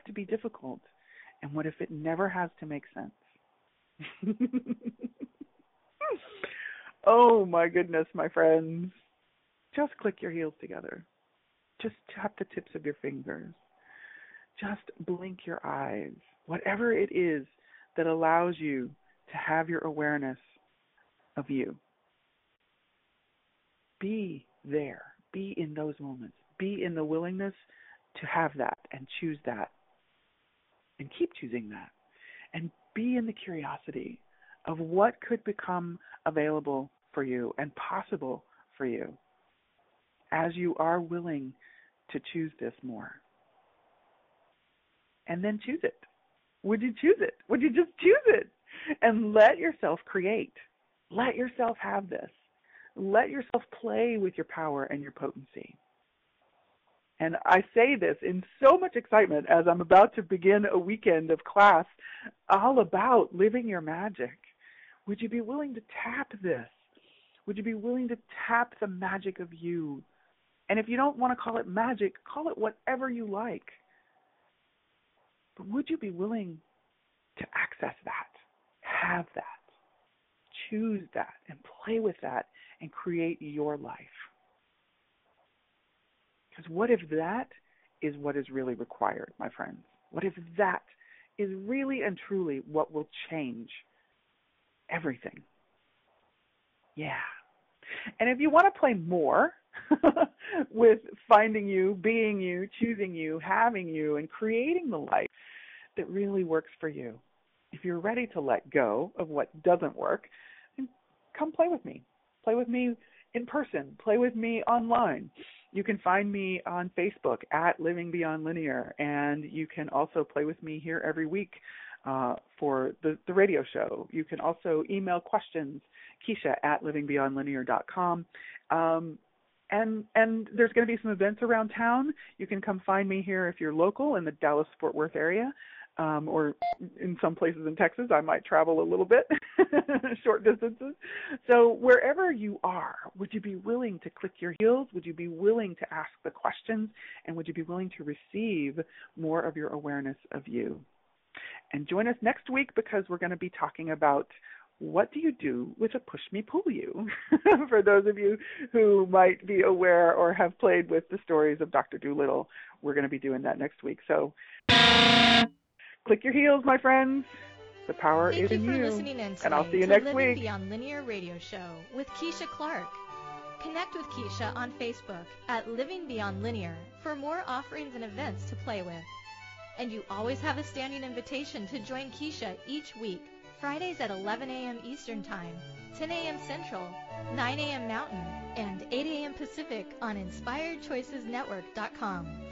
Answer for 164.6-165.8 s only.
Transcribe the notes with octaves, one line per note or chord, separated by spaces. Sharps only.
A#3 B4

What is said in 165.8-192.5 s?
Click your heels, my friends. The power Thank is in you. you. listening in and I'll see you to next Living week. Beyond Linear Radio Show with Keisha Clark. Connect with Keisha on Facebook at Living Beyond Linear for more offerings and events to play with. And you always have a standing invitation to join Keisha each week, Fridays at 11 a.m. Eastern Time, 10 a.m. Central, 9 a.m. Mountain, and 8 a.m. Pacific on InspiredChoicesNetwork.com